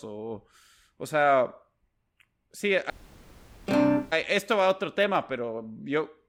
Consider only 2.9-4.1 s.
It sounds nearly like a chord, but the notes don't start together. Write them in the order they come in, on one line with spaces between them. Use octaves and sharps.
G3 C3 D4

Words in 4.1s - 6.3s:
esto va a otro tema, pero yo,